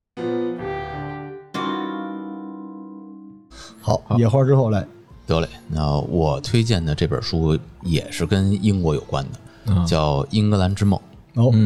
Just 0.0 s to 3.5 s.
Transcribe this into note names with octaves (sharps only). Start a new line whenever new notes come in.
A#2 F3 B3
D1 G4
D3
E3 G3 A#3 C#4 D#4 F4 F#4